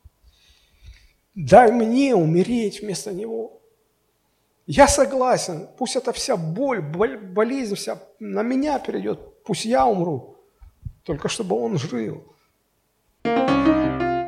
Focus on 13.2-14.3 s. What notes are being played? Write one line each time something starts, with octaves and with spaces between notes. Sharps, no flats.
A#3
C4
C2 C#4
D#4
C3
F4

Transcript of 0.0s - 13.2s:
дай мне умереть вместо него. Я согласен, пусть эта вся боль, болезнь вся на меня перейдет, пусть я умру, только чтобы он жил.